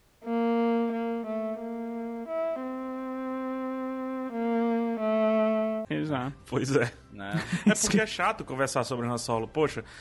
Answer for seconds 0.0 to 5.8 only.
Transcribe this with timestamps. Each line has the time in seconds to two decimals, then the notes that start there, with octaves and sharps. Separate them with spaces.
0.24 A#3
0.92 A#3
1.26 A3
1.60 A#3
2.28 E4
2.62 C4
4.32 A#3
5.00 A3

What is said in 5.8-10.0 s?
Exato. Pois é. Né? É porque é chato conversar sobre Han Solo. Poxa,